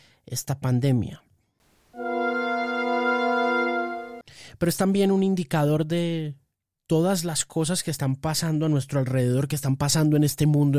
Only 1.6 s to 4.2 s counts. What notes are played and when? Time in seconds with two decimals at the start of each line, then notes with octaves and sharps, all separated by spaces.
1.96 B3 F4 A#4 F5